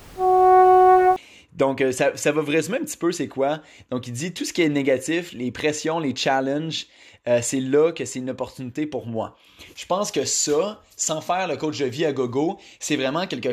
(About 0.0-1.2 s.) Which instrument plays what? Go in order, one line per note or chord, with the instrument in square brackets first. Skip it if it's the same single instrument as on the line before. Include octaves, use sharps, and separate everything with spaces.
[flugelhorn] F#4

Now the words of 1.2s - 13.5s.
donc, ça, ça va vous résumer un petit peu c'est quoi. Donc, il dit tout ce qui est négatif, les pressions, les challenges, c'est là que c'est une opportunité pour moi. Je pense que ça, sans faire le coach de vie à gogo, c'est vraiment quelque